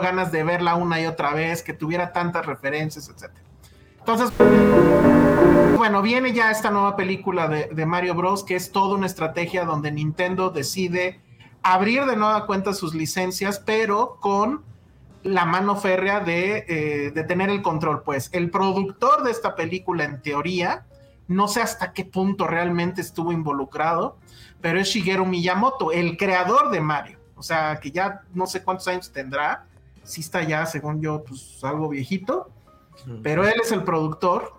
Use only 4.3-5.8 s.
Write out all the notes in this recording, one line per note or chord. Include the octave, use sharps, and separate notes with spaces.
E2 G#3 B3
D3 F3
E2
D3 F3